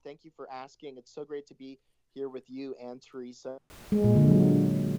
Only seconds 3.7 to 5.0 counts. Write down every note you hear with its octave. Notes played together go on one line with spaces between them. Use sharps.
G#3
A#2
D3
F#3